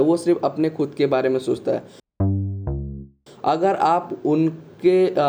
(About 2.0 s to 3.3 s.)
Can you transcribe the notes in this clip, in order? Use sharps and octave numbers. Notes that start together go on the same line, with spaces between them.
G2
C#2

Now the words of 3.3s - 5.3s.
अगर आप उनके